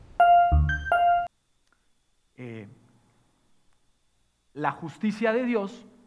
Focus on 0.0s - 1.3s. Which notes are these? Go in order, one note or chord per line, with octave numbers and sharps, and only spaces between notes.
F5
D2
G6
F5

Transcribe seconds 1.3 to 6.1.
Eh, la justicia de Dios